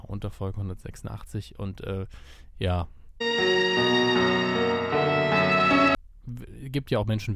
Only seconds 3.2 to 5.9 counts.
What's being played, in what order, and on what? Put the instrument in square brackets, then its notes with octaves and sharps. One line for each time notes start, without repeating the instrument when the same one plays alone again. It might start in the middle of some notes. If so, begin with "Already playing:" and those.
Already playing: [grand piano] A#3 [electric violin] A#5
[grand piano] F#3
B2
F#2
A#3
[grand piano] D3 [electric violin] E5
[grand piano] F#2
C#4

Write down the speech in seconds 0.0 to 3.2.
unter Folge 186. Und äh, ja,